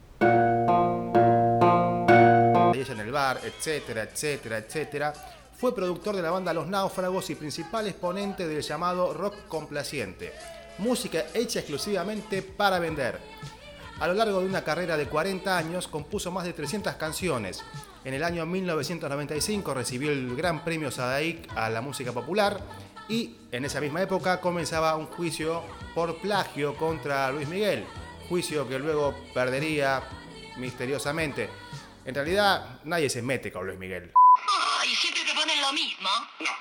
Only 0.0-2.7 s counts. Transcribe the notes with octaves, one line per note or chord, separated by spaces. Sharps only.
A#2 F#5
F3
A#2
F3
A#2 F#5
F3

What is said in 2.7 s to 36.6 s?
y ella en el bar, etcétera, etcétera, etcétera, fue productor de la banda Los Náufragos y principal exponente del llamado rock complaciente, música hecha exclusivamente para vender. A lo largo de una carrera de 40 años compuso más de 300 canciones. En el año 1995 recibió el Gran Premio Sadaic a la música popular y en esa misma época comenzaba un juicio por plagio contra Luis Miguel, juicio que luego perdería misteriosamente. En realidad nadie se mete con Luis Miguel. Ay, siempre te ponen lo mismo. No,